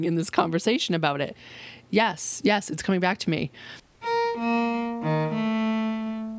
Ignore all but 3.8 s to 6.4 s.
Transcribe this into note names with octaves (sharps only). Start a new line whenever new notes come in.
A#4
A#3
D#3
A3